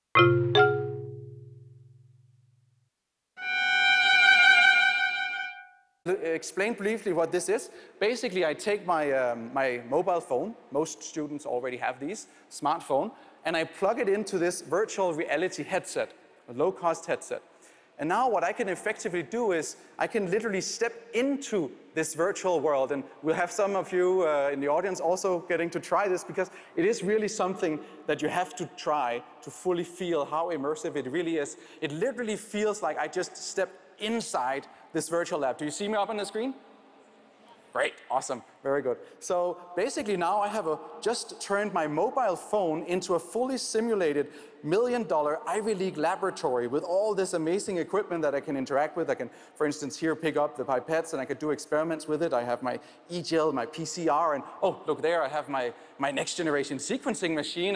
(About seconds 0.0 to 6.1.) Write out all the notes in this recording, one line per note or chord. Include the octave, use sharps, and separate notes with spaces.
A2 C3 F4
G#4 F#5 F6
F#5 G5